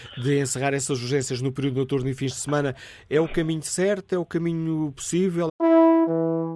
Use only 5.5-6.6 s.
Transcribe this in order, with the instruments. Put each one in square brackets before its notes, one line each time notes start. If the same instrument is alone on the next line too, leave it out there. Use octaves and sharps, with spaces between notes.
[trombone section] E4
E3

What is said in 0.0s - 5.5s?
de encerrar essas urgências no período noturno e fins de semana, é o caminho certo? É o caminho possível?